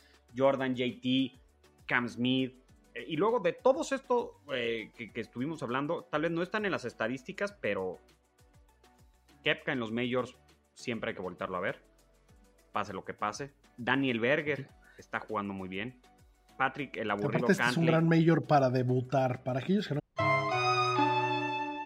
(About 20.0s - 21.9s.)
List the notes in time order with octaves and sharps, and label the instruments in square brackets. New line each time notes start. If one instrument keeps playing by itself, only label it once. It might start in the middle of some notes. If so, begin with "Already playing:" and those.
[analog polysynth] G#2 E5 [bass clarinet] C#3 [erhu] C6
[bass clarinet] B2 [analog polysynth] F#5 [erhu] D#6
[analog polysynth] D4 [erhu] A5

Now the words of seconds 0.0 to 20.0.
Jordan, JT, Cam Smith. Eh, y luego de todos esto eh, que, que estuvimos hablando, tal vez no están en las estadísticas, pero Kepka en los majors siempre hay que voltarlo a ver pase lo que pase. Daniel Berger está jugando muy bien. Patrick, el aburrido Aparte, este es un gran mayor para debutar, para aquellos que no